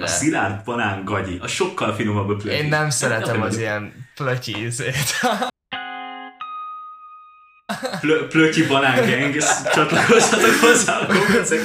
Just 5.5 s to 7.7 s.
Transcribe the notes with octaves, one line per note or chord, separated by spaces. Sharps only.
C4 G#4 F#5 F#6
D#6